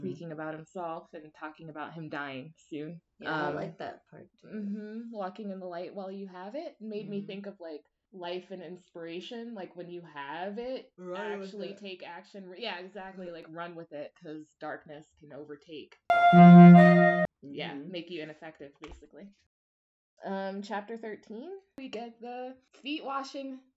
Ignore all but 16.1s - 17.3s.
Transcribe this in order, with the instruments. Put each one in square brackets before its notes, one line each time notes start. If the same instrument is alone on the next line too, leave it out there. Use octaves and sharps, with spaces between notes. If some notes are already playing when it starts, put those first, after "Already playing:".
Already playing: [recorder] F5
[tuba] F3
[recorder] D#5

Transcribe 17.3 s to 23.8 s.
Yeah, Mhm. make you ineffective, basically. Um, chapter 13, we get the feet washing